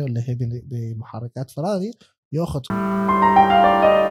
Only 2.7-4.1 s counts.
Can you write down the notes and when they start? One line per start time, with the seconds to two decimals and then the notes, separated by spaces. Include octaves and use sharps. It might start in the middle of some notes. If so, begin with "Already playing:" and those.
Already playing: A2 G3
3.09 C6
3.22 A#5
3.36 G5
3.50 F5
3.64 D5
3.82 D#5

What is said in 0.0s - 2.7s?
اللي هي بمحركات فراري ياخذ